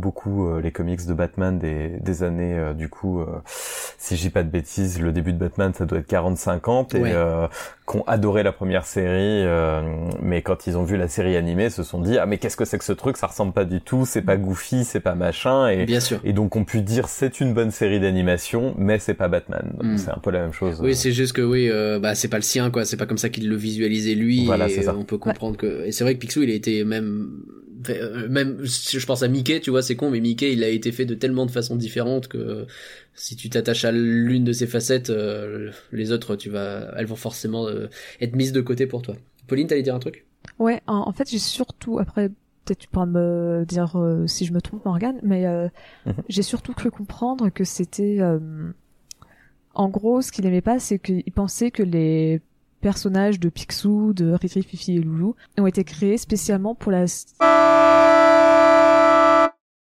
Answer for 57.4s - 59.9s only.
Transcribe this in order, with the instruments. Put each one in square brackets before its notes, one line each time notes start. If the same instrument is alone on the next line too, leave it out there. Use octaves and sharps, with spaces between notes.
[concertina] D4 E4 E5 D6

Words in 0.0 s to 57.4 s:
beaucoup euh, les comics de Batman des des années euh, du coup euh, si je dis pas de bêtises le début de Batman ça doit être 40 50 et Ouais. euh, qui ont adoré la première série euh, mais quand ils ont vu la série animée se sont dit ah mais qu'est-ce que c'est que ce truc? Ça ressemble pas du tout c'est pas goofy c'est pas machin et Bien sûr. et donc on pu dire c'est une bonne série d'animation, mais c'est pas Batman. Donc Mm. c'est un peu la même chose. Oui, c'est juste que oui, euh, bah c'est pas le sien quoi, c'est pas comme ça qu'il le visualisait lui. Voilà, et c'est ça. On peut comprendre que et c'est vrai que Picsou il a été même euh, même si je pense à Mickey, tu vois, c'est con mais Mickey il a été fait de tellement de façons différentes que si tu t'attaches à l'une de ses facettes, euh, les autres tu vas elles vont forcément euh, être mises de côté pour toi. Pauline, t'allais dire un truc? Ouais, en, en fait, j'ai surtout, après, peut-être tu pourras me dire euh, si je me trompe, Morgane, mais euh, Mhm. j'ai surtout cru comprendre que c'était... euh, en gros, ce qu'il aimait pas, c'est qu'il pensait que les personnages de Picsou, de Riri, Fifi et Loulou ont été créés spécialement pour la